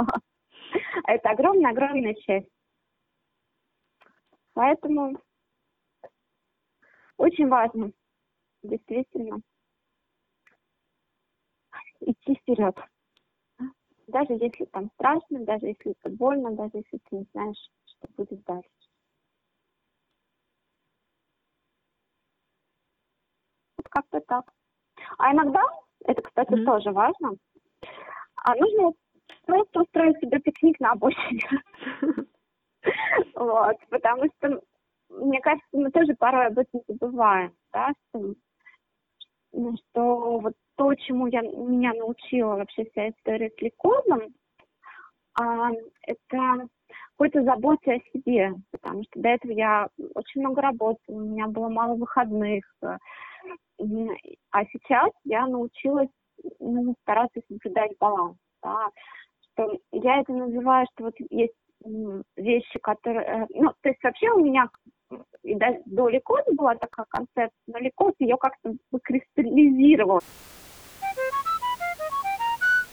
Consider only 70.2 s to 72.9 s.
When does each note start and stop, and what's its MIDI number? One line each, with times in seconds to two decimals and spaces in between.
71.02 71.11 79
71.17 71.29 72
71.32 71.40 85
71.45 71.57 88
71.62 71.74 83
71.80 71.93 77
71.99 72.10 75
72.11 72.23 85
72.24 72.37 79
72.39 72.55 82
72.61 72.79 90